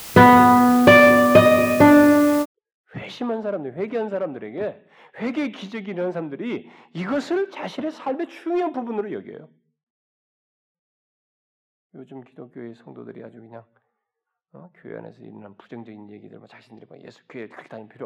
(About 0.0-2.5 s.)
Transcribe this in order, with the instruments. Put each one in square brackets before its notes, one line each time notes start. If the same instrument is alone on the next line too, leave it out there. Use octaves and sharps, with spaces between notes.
[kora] B3
D5
D#5
D4